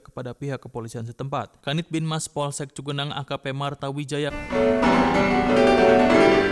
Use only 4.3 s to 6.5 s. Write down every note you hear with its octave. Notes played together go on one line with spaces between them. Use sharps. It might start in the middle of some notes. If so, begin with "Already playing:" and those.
Already playing: D4
B2 F#3 A3
F#2 E3 G3 B3
C4
B2 G3 D4
F#4
B2 F#3 A3
G4
G4
B2 F#3 A3 F#4
F#4
D4
G2 D3 G3 E4
G4
G4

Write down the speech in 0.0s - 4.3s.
kepada pihak kepolisian setempat. Kanit Binmas Polsek Cugenang AKP Marta Wijaya